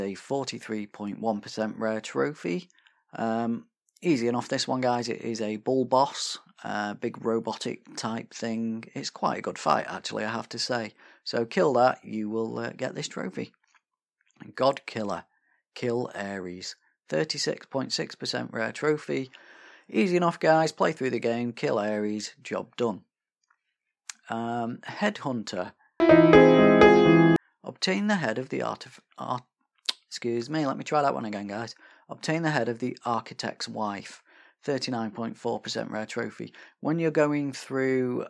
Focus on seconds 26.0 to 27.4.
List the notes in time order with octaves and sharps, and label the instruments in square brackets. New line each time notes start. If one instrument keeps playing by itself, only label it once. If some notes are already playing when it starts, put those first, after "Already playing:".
Already playing: [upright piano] E4 [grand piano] F4
[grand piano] E3 [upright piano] D#4
[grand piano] C4 [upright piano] G#4
[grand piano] G#3
[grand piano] F4 [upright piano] G#4
[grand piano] E3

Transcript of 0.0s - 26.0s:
a 43.1% rare trophy. Um, Easy enough, this one, guys. It is a bull boss, uh, big robotic type thing. It's quite a good fight, actually, I have to say. So kill that, you will uh, get this trophy. God Killer, Kill Ares. 36.6% rare trophy. Easy enough, guys. Play through the game, kill Ares, job done. Um, Headhunter.